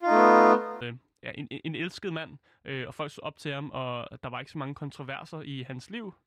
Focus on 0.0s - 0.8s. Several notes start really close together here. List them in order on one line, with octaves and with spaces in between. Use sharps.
F4 D#4 A3 B3